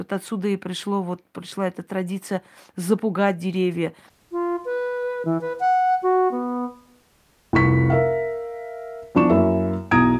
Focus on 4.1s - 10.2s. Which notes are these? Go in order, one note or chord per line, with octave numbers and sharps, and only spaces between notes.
F4
B4
E3
B4
F#5
F#4
B3
F1 C2 C#6 B6
A#4 E5 F5
E2 F3 D4 C#6 E7
F#2 A#3 E4 E5
B1 E2 A#5 D#6 G#6 D7